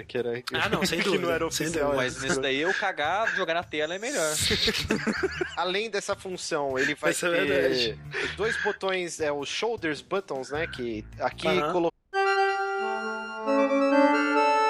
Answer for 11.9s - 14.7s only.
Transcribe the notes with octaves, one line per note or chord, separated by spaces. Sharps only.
G4 G6
F6
G4 G6
F6
G4
A3
A3
A3
C#4 E6
D6
C#4 D6
E6
D4 G6
A4 F6
A4 E6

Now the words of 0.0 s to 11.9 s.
Que era, ah, não, sem dúvida. que não era oficial. Mas nesse daí eu cagar, jogar na tela é melhor. Além dessa função, ele vai Essa é ter é dois botões, é os shoulders buttons, né? Que aqui uh -huh, colo...